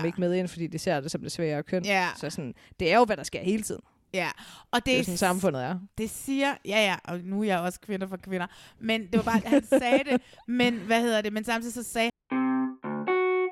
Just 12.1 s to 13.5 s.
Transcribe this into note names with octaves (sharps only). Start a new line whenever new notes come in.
C3
D2
F#4